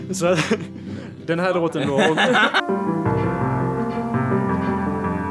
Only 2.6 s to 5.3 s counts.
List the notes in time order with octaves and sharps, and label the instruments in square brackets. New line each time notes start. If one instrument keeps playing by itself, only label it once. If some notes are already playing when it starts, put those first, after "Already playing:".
Already playing: [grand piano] D4 F4
G3
E3
C2
F3
C3
F3
A#3
A#3
C3
G3
F2
G3
D3
F2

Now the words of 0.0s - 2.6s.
så den här låten då. om-